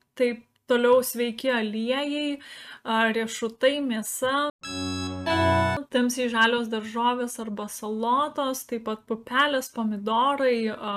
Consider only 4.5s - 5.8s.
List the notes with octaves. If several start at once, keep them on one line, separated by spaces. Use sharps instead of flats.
F#2 C#4 E6 G#6
F#2 B2 E4 F#5 A5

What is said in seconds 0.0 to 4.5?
taip Toliau sveiki aliejai, riešutai, mėsa,